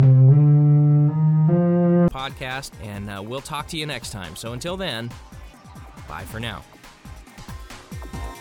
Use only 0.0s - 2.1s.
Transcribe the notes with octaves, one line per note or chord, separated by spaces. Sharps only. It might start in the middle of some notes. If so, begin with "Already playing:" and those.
Already playing: C3
D3
D#3
F3